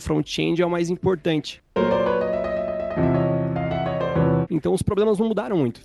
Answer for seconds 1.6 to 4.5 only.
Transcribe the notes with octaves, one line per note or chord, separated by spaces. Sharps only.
A#2 F#3 A#4 C5
C5 D5
B4 C#5
D#5
E5
D#5
E5
D#5
E5
D#5
E2 C3 F3
E5
C#5 D#5
D#5 F5
E5 F#5
C#5 D#5
C5 D5
E2 C3 F3 B4 C#5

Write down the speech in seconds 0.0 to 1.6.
front-end, é o mais importante.